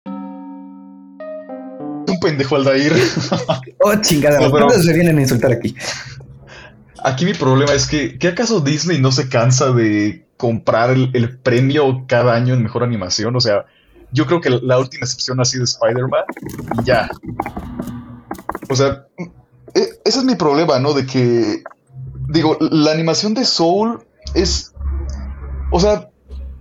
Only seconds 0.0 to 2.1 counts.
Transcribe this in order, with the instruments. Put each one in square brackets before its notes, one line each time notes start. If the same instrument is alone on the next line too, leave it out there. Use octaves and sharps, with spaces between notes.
[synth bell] G3 C#4
[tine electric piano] D#5
C4
D3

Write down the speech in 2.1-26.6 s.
un pendejo, Aldair. Oh, chingada, No, pero- ¿cuándo se vienen a insultar aquí? Aquí mi problema es que, ¿qué acaso Disney no se cansa de comprar el, el premio cada año en mejor animación? O sea, yo creo que la última excepción ha sido Spider-Man y ya. O sea, e- ese es mi problema, ¿no? De que, digo, la animación de Soul es, o sea,